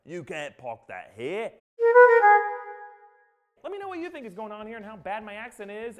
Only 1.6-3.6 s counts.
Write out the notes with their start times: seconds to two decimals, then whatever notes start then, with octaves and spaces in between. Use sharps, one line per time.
1.79 A#4
1.93 B4
2.07 A#4
2.21 G#4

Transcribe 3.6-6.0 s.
Let me know what you think is going on here and how bad my accent is.